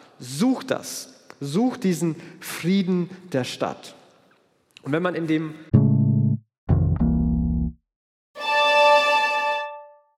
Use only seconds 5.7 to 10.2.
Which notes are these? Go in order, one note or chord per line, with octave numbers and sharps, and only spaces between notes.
A2 C#3 G#3 A3
A1 F2 C3 D#3
E1 C2 E3 A#3
D5 A5